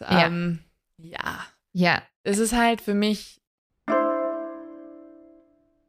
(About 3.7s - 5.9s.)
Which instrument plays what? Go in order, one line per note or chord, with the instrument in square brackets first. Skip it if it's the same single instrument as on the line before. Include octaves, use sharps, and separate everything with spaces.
[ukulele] D4 E4 C5